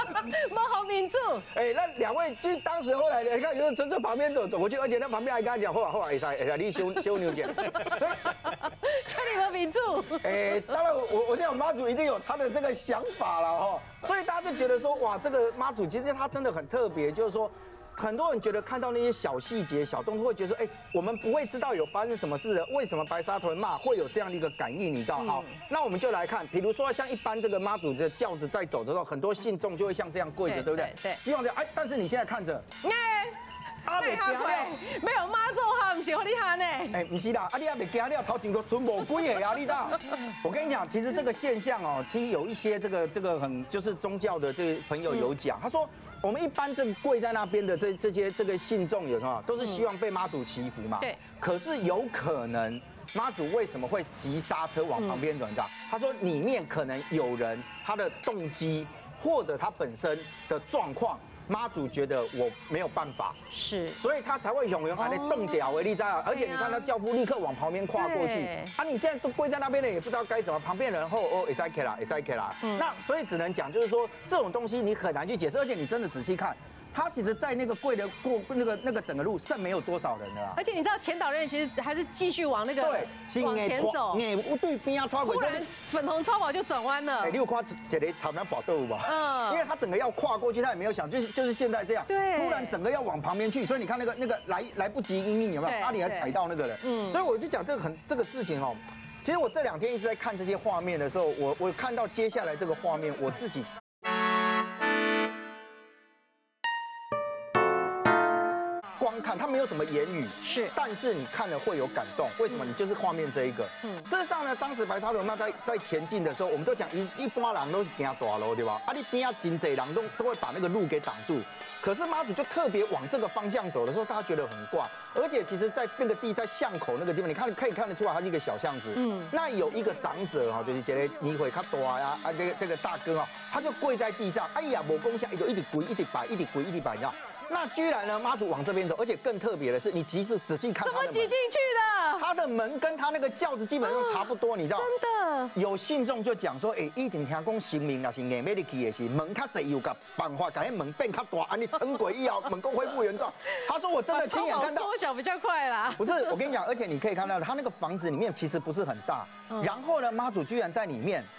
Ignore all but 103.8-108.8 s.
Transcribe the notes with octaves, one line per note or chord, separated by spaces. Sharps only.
F#3 A3 C#5 E5
A3 B3 D4 E4 A4
A#5
D5
F2 F#4 A4
A3 D#4 F4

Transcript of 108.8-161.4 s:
光看他没有什么言语，是，但是你看了会有感动。为什么？你就是画面这一个。嗯。事实上呢，当时白沙屯那在在前进的时候，我们都讲一一般人都是惊大路，对吧？啊，你边啊真济人都都会把那个路给挡住。可是妈祖就特别往这个方向走的时候，大家觉得很怪。而且其实，在那个地在巷口那个地方，你看可以看得出来，它是一个小巷子。嗯。那有一个长者哈，就是觉得你会卡多呀啊，这个这个大哥啊，他就跪在地上，哎呀，我功下，一就一直跪，一直摆，一直跪，一直摆，你知道？那居然呢，妈祖往这边走，而且更特别的是，你即使仔细看，怎么挤进去的？他的门跟他那个轿子基本上差不多，你知道？真的。有信众就讲说，哎，一定听讲神明啊是硬美力气也是门卡细有个办法，改门变较大，安尼腾轨以后门够恢复原状。他说我真的亲眼看到，缩小比较快啦。不是，我跟你讲，而且你可以看到，他那个房子里面其实不是很大，然后呢，妈祖居然在里面。